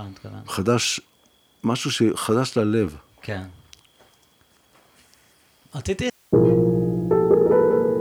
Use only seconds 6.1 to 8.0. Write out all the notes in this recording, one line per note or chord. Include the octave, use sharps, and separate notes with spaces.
B1 A2 F3 G#4 A#4
G4 A4
G#4 A#4
A#4
A4 B4
A4 B4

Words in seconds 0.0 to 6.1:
אני מתכוון. חדש, משהו שחדש ללב. כן. רציתי